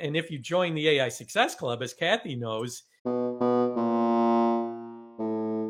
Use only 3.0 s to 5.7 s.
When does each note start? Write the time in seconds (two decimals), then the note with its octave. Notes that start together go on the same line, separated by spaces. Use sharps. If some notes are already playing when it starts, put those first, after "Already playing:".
3.05 B2
3.40 B2
3.77 A#2
5.19 A2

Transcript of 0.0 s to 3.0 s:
And if you join the AI Success Club, as Kathy knows,